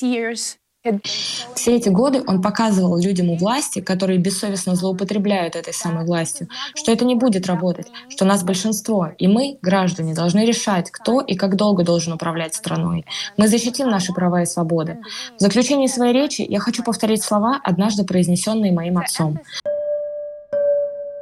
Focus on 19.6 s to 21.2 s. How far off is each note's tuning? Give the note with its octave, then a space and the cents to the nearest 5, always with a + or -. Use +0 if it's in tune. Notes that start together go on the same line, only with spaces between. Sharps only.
D5 +5
D5 -35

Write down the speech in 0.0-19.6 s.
Все эти годы он показывал людям у власти, которые бессовестно злоупотребляют этой самой властью, что это не будет работать, что нас большинство, и мы, граждане, должны решать, кто и как долго должен управлять страной. Мы защитим наши права и свободы. В заключении своей речи я хочу повторить слова, однажды произнесенные моим отцом.